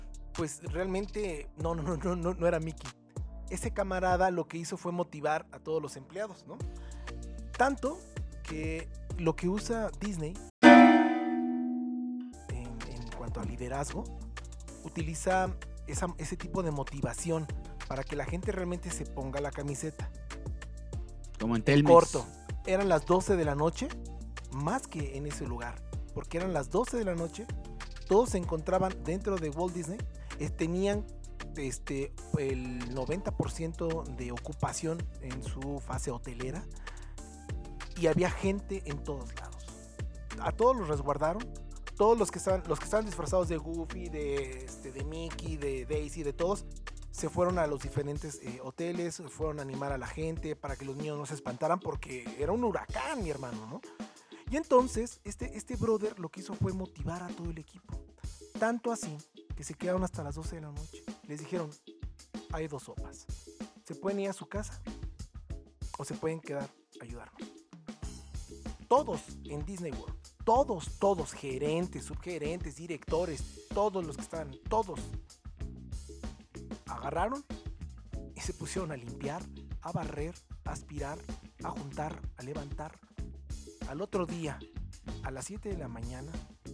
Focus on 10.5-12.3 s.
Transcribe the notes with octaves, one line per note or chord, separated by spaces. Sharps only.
B3 D#4 E4 D5 F5 G5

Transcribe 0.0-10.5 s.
pues realmente no, no, no, no, no, no era Mickey. Ese camarada lo que hizo fue motivar a todos los empleados, ¿no? Tanto que lo que usa Disney